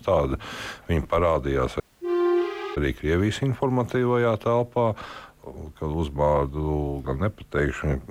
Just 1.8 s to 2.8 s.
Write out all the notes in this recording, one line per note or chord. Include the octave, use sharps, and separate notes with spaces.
F4 G4
G#4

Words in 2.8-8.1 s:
arī Krievijas informatīvajā telpā. Kad uzvārdu gan nepateikšu,